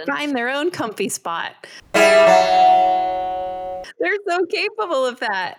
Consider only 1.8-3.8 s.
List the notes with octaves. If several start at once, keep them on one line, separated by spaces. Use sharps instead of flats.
G3 E4 G#4
F#3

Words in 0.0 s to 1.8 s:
And find their own comfy spot.